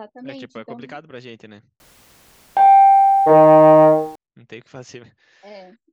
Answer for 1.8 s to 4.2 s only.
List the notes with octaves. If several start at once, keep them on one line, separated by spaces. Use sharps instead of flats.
G5
D#3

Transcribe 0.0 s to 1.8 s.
É Exatamente. tipo, é Então, complicado pra gente, né?